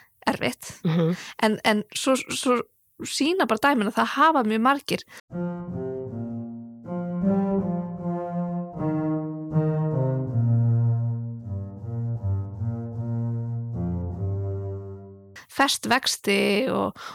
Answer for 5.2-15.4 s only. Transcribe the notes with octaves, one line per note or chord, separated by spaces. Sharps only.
F3
C3
A#2
F3
G3
F3
F3
D#3
D#3
C3
A#2
G2
A#2
G2
A#2
A#2
F2
G2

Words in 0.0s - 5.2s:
erfitt mm -hmm. en, en svo, svo sína bara dæmin að það hafa mjög margir